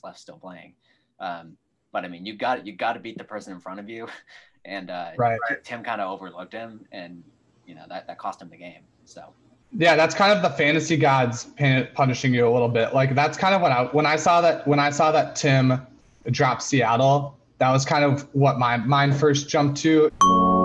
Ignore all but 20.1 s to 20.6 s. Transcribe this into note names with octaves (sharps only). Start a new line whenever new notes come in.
F#2 F#3 A3 C#6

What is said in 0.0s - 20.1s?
left still playing. Um, but I mean, you got you got to beat the person in front of you, and uh, right. Tim kind of overlooked him, and you know that that cost him the game. So yeah, that's kind of the fantasy gods punishing you a little bit. Like that's kind of when I when I saw that when I saw that Tim dropped Seattle, that was kind of what my mind first jumped to.